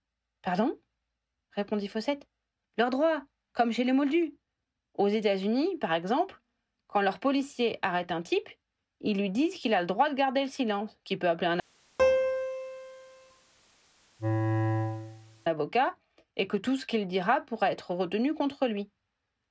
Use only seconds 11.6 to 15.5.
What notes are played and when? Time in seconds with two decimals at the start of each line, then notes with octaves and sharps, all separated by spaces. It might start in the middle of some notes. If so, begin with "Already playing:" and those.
12.00 C5
14.22 A2